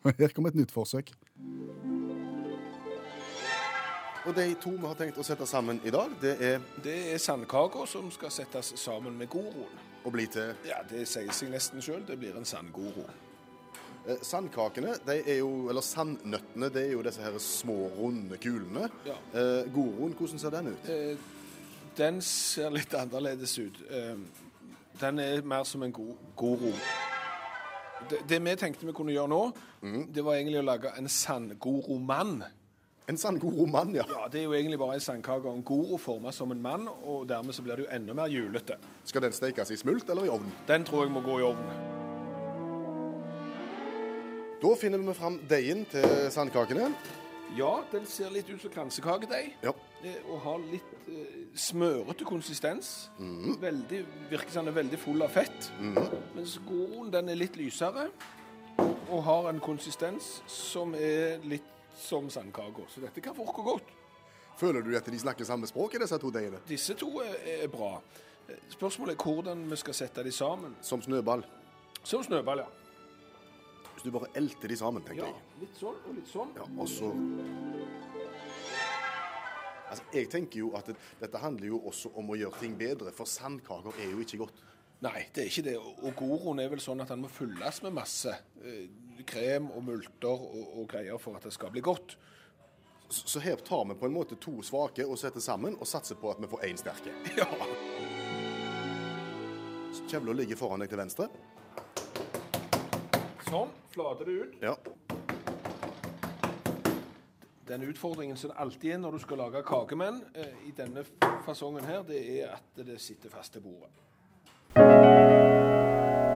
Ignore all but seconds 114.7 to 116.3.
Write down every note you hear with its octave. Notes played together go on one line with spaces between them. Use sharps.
B2 G#3 C#4 D#5
E5
F#5
E5
D#5